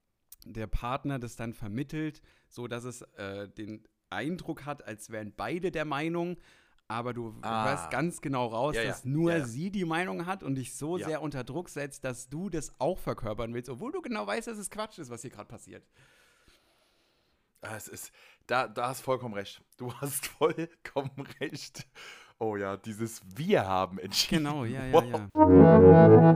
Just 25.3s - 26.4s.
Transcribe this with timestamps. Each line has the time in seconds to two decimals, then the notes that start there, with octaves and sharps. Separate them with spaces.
25.38 F#2 D#4
25.53 E3 A3
25.67 F#2 A3
25.83 E3
25.98 A2 A3
26.14 E3 B3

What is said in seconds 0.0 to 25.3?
der Partner das dann vermittelt, so dass es äh, den Eindruck hat, als wären beide der Meinung, aber du ah. hörst ganz genau raus, ja, dass ja. nur ja, sie die Meinung hat und dich so sehr unter Druck setzt, dass du das auch verkörpern willst, obwohl du genau weißt, dass es Quatsch ist, was hier gerade passiert. Ah, es ist, da, da hast vollkommen recht. Du hast vollkommen recht. Oh ja, dieses Wir haben entschieden. Genau, ja, ja, ja.